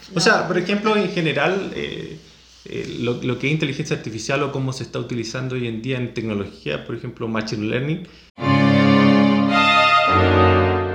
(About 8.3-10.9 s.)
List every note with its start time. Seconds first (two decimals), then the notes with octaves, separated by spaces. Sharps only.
8.41 G#2 C#3 F4 D5
9.49 D#5 F5 A5 D#6
10.07 F#2 D3 F#3 A#3 D4 D#4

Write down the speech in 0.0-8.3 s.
O sea, por ejemplo, en general, eh, eh, lo, lo, que es inteligencia artificial o cómo se está utilizando hoy en día en tecnología, por ejemplo, Machine Learning.